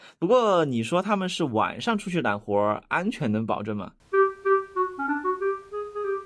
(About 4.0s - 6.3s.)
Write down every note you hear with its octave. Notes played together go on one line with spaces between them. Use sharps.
G4
G4
F#4
C#4
D4
F#4
G4
G#4
G#4
G4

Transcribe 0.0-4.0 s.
不过你说他们是晚上出去揽活，安全能保证吗？